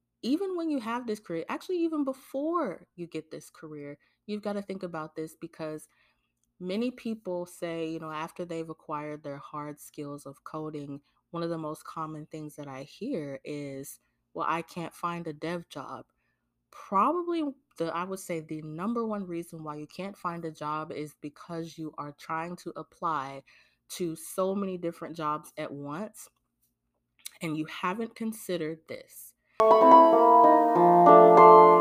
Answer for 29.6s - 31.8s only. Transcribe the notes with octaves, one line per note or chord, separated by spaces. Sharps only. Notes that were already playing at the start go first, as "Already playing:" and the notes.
Already playing: A3 C#6
B5
C4 E4
B5
A#3
D#4
F3
A3 D4
A3 C6